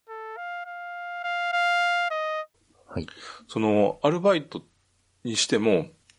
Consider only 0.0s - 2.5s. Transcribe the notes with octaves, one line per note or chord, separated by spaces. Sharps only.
A4
F5
F5
F5
F5
D#5